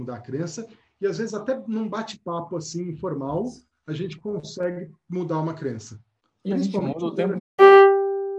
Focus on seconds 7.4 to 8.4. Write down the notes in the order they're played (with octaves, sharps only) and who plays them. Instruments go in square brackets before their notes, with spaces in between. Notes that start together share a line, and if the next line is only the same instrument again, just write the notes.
[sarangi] G4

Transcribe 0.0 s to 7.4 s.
mudar a crença e às vezes até num bate-papo assim informal a gente consegue mudar uma crença. E a gente muda o tempo